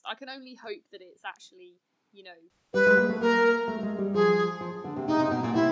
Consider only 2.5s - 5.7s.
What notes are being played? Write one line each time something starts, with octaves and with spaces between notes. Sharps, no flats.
G3 B4
G#3
A#3
A3
A#3 A#4
A3
A3
G#3
G3
F3 G#4
F3
D3
C3
C3 D#4
C3
B2
A#2
C3 E4